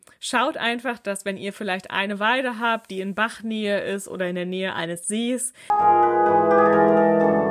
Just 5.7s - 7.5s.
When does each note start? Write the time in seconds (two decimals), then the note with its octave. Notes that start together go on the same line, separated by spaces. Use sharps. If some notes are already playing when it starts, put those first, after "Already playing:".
Already playing: G#4
5.79 G#2 F3 G#3 A#4
6.03 B4
6.26 G#2 E3 G#3 B4
6.51 G4
6.58 G#4
6.66 A4
6.73 G#2 E3 G#3 A#4
6.88 A#4
6.97 A4
7.20 F#2 D3 G3 A4